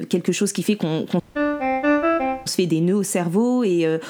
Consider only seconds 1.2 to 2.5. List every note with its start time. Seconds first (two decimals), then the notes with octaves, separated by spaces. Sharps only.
1.35 D4
1.60 C4
1.83 D4
2.02 E4
2.19 C4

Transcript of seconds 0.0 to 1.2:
quelque chose qui fait qu'on